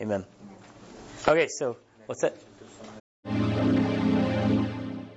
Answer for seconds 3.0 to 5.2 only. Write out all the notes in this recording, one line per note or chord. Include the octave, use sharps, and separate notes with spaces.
F2 A2 G#3 C4 D4